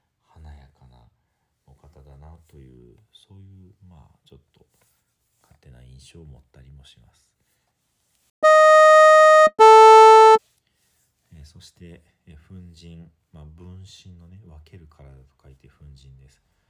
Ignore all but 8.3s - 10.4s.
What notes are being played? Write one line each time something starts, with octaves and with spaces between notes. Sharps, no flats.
D#5
A4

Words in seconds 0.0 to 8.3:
華やかなお方だなというそういうまあちょっと勝手な印象を持ったりもします。